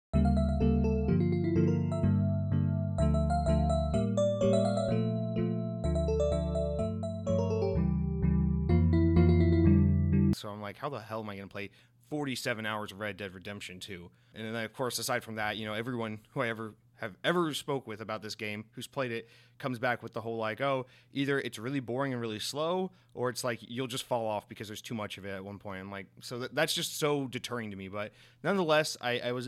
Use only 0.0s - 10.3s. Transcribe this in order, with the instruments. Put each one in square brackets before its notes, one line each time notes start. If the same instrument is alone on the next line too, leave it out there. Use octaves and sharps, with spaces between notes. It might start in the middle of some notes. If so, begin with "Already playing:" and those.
[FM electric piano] D2 C#3 G3 A#3 E5
F5
E5
E5
D2 C#3 G3 A#3 A4
A4
G2 D3 F3 A#3 G4
F4
F4
E4
G2 D3 F3 A#3 A4
A#4
E5
G2 D3 G3 A#3
G2 D3 G3 A#3
D2 D3 F3 A3 E5
E5
F5
D2 D3 F3 A3 E5
E5
A2 G3 A#3 E5
D5
A2 G3 A#3 C#5
E5
F5
E5
A#2 F3 A3
A#2 F3 A3
D2 D3 F3 E5
E5
A4
D5
D2 D3 F3 E5
E5
G2 F3 A3 E5
E5
G2 F3 A3 C#5
A#4
A4
G4
D2 C#3 E3 G3
D2 C#3 E3 G3
F2 E3 A#3 F4
E4
F2 E3 A#3 F4
F4
E4
E4
F2 D3 G3
D3 G3